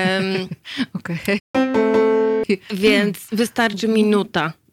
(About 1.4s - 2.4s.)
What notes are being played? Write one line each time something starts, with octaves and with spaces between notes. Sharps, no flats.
C4
A3
A3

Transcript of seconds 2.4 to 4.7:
Okay. Więc wystarczy minuta